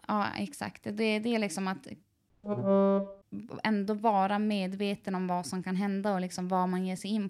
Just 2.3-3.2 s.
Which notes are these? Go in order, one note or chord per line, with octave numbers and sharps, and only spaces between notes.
G#3
B2
G3